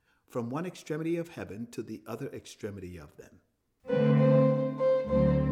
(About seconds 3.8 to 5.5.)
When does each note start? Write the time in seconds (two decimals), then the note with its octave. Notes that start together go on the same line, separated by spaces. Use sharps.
3.89 D3 A3 C4 B4
4.19 C5
4.79 C5
5.09 D2 D3 F#3 C4 C5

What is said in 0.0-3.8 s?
from one extremity of heaven to the other extremity of them.